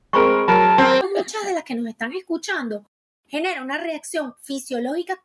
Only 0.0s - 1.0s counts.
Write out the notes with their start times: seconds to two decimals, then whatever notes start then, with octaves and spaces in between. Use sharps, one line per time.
0.13 G#3 C4 G#4 A#4 B5 C#6
0.48 F#3 A#4 A5 B5
0.78 C4